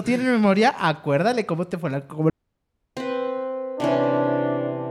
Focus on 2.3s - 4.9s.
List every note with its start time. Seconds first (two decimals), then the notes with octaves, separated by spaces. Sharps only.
2.97 C4 B4
3.80 C3 E3 C#4 D4